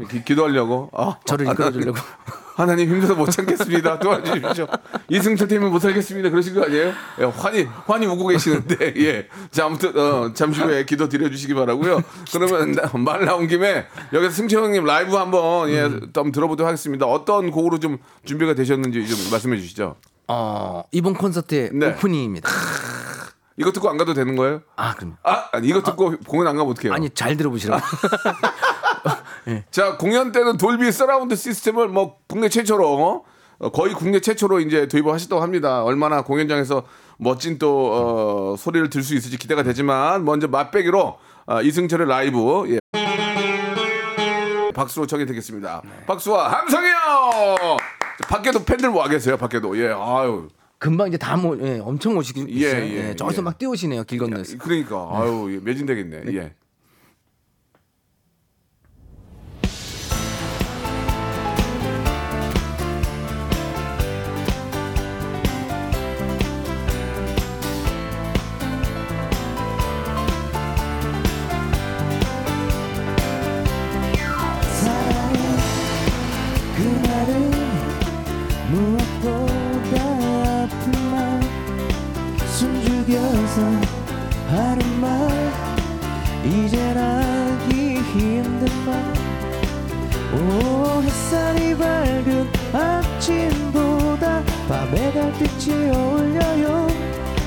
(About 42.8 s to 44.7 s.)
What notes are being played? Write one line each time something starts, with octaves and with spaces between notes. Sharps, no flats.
G#3
G3
G#3
G3
A3
G#3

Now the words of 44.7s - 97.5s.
박수로 청해 드리겠습니다. 박수와 함성이요. 자, 밖에도 팬들 와 계세요. 밖에도 예 아유 금방 이제 다 모, 예, 엄청 오시긴 예. 예, 예, 저기서 예. 막 뛰어오시네요 길 건너에서. 그러니까 아유 예, 매진되겠네. 예. 숨죽여서 하는 말 이젠 하기 힘든 말오 햇살이 밝은 아침보다 밤의 달빛이 어울려요.